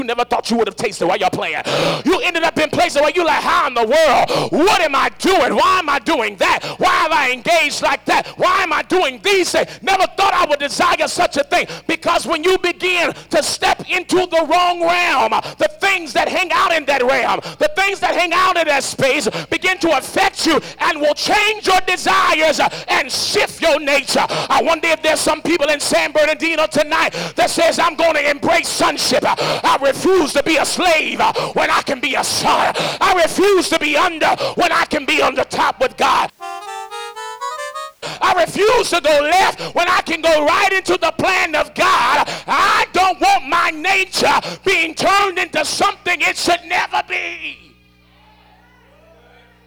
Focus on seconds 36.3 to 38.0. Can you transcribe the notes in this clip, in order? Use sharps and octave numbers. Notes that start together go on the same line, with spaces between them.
F4 G4
G#4
G4 A4
G#4 A#4
A4 B4
B4 C#5
D#5
C5 D5
C#5 D#5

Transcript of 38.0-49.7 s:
I refuse to go left when I can go right into the plan of God. I don't want my nature being turned into something it should never be.